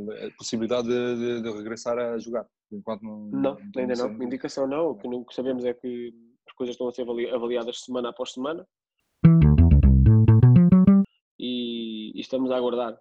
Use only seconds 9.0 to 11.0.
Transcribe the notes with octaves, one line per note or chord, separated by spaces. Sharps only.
E3
D2
E2
C#2
C2
A2
A2
B2
F3
F#3
G3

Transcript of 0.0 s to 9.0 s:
possibilidade de, de, de, regressar a jogar. Enquanto não, não, não ainda não. Indicação não. O que, o que sabemos é que as coisas estão a ser avaliadas semana após semana